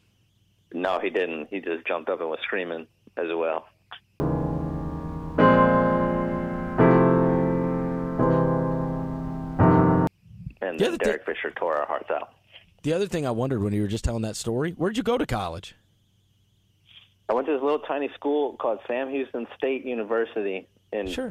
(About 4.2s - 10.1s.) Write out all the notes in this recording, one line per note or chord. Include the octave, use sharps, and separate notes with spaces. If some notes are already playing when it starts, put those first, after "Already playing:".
Already playing: D#2 C#3 E3 G#3
A#2 F3 G#3 C4
C3 F3 A3 C4 E4
C3 E3 G#3 C4
G1 F2 C3 D#3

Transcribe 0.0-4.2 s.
No, he didn't. He just jumped up and was screaming as well.